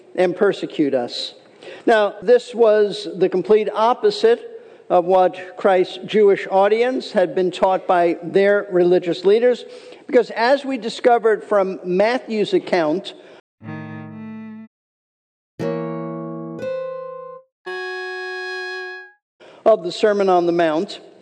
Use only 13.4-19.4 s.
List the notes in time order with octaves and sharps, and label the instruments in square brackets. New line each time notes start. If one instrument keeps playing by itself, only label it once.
[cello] A2 D#3
A3
[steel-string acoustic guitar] E3 A#3 C#5
B4 C5
[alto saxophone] F#4 [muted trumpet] G#5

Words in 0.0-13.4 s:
and persecute us. Now, this was the complete opposite of what Christ's Jewish audience had been taught by their religious leaders, because as we discovered from Matthew's account